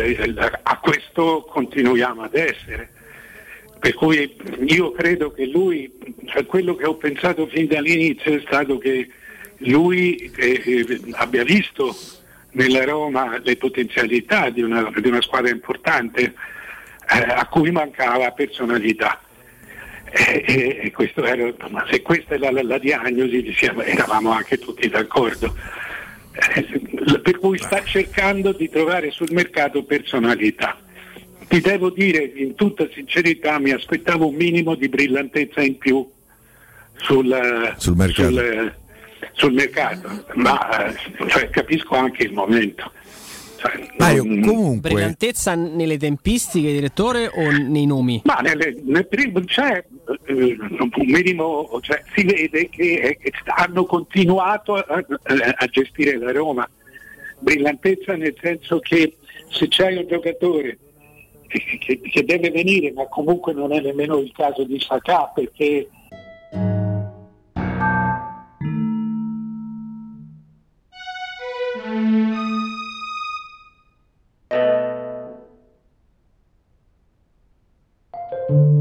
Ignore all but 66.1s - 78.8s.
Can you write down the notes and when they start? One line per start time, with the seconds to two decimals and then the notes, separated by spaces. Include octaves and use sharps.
66.12 E5
66.52 D2 G#2 F#3 D#4 D#5
67.56 B1 F2 A#2
67.80 A5 D6 G6
68.61 D#3 A3
70.91 F#5
71.37 B4
71.74 A3
72.30 D#6
74.51 B2 A3 B3 D#5
78.14 F5
78.32 C5
78.49 D3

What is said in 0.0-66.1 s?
Eh, a questo continuiamo ad essere. Per cui io credo che lui, cioè quello che ho pensato fin dall'inizio è stato che lui eh, eh abbia visto nella Roma le potenzialità di una, di una squadra importante, eh, a cui mancava personalità. E, e questo era, se questa è la, la, la diagnosi siamo, eravamo anche tutti d'accordo. Eh, per cui sta cercando di trovare sul mercato personalità. Ti devo dire in tutta sincerità mi aspettavo un minimo di brillantezza in più sul, sul mercato. Sul, sul mercato, ma cioè, capisco anche il momento. Cioè, Mario, comunque... Brillantezza nelle tempistiche, direttore, o nei nomi? Ma nelle, nel primo, c'è eh, un minimo, cioè, si vede che eh, hanno continuato a, a, gestire la Roma. Brillantezza nel senso che se c'è un giocatore che, che, che deve venire, ma comunque non è nemmeno il caso di Sacà perché